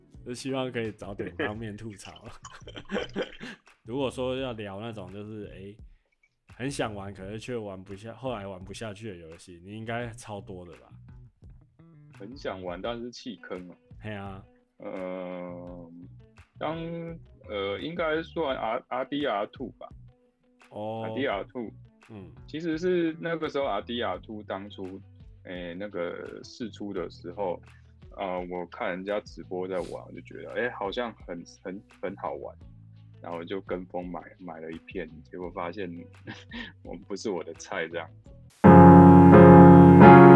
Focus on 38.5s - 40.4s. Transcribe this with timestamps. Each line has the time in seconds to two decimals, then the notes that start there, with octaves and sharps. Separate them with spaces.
38.64 F#2 C#3 F3
39.32 F#2 C#3 F3
40.00 C#3 F#3 C#4 F4 G#4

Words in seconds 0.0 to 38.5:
就希望可以早点当面吐槽。如果说要聊那种就是哎、欸，很想玩，可是却玩不下，后来玩不下去的游戏，你应该超多的吧？很想玩，但是弃坑了。对啊，呃。当 呃，应该算 R R D R Two 吧，哦，阿迪亚兔，嗯，其实是那个时候阿迪亚兔当初，诶、欸，那个试出的时候，啊、呃，我看人家直播在玩，我就觉得，哎、欸，好像很很很好玩，然后就跟风买买了一片，结果发现我不是我的菜这样子。